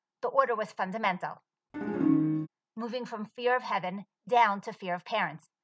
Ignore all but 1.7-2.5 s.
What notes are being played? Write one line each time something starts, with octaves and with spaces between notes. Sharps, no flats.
D4
G#3
F3
C#4
D#3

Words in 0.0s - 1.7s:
the order was fundamental,